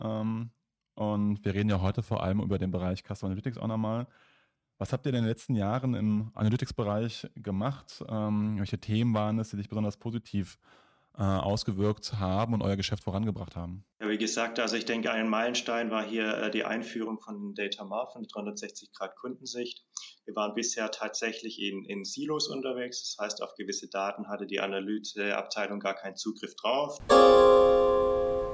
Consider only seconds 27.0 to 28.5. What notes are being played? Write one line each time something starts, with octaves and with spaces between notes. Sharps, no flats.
C4 F4 G#4 A#4 C#5 D5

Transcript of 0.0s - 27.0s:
ähm, und wir reden ja heute vor allem über den Bereich Customer Analytics auch nochmal. Was habt ihr in den letzten Jahren im Analytics-Bereich gemacht? Ähm, welche Themen waren es, die sich besonders positiv äh, ausgewirkt haben und euer Geschäft vorangebracht haben? Ja, wie gesagt, also ich denke, ein Meilenstein war hier äh, die Einführung von Data Mark von 360 Grad Kundensicht. Wir waren bisher tatsächlich in, in Silos unterwegs. Das heißt, auf gewisse Daten hatte die Analyseabteilung gar keinen Zugriff drauf.